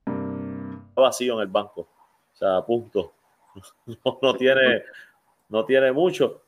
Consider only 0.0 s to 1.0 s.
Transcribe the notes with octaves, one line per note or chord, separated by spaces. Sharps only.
G2 C3 A#3